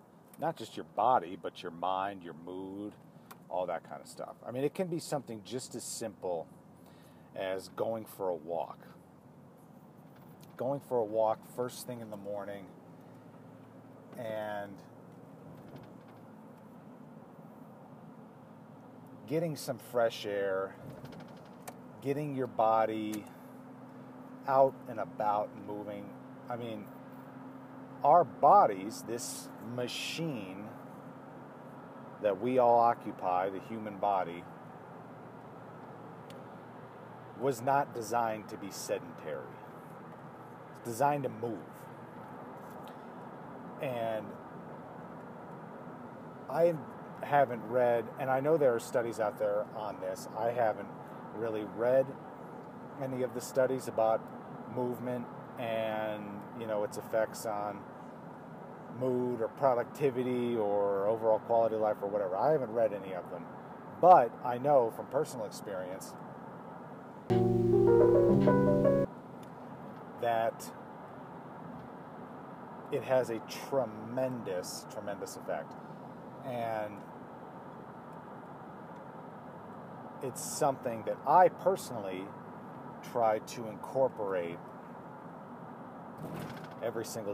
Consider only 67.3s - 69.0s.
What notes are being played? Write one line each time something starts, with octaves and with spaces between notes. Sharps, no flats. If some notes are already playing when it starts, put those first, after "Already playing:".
Already playing: A#2 F#3 F#4
G4
A#4
B4
C#5
C#3 G3 B4
B4
D5
C#5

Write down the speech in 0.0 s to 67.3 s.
not just your body, but your mind, your mood, all that kind of stuff. I mean, it can be something just as simple as going for a walk. Going for a walk first thing in the morning and getting some fresh air, getting your body out and about moving. I mean, our bodies, this machine that we all occupy, the human body, was not designed to be sedentary. It's designed to move. And I haven't read, and I know there are studies out there on this, I haven't really read any of the studies about movement and you know its effects on mood or productivity or overall quality of life or whatever. I haven't read any of them. But I know from personal experience